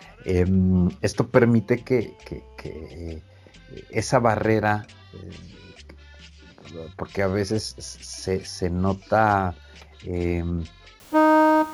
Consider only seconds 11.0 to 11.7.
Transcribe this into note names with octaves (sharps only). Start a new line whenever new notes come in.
D#4